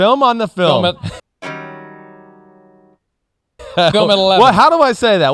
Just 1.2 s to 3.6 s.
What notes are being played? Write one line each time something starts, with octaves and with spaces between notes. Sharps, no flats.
D#3 F#3 G3 C#4 E4